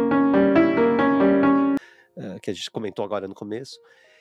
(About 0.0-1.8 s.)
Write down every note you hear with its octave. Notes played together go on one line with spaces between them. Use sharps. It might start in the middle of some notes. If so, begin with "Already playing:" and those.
Already playing: A#3 C#4
C#4
G3
E4
A#3
C#4
G3
C#4